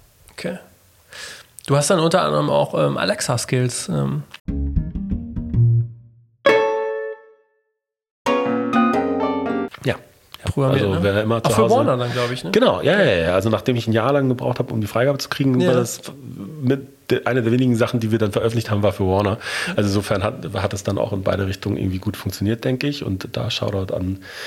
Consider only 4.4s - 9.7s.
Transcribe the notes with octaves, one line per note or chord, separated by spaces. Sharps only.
C#2
D#3
G3
D#2
D#2
A#2
A4 C#5
B3 C#4 F4 G#4 C#5 A#5
A#2
A#3 C4 F4 G5 D#6 F#6
F#2 C#4 G#4 D#5 G5
A4 D5
A#3 D4 G4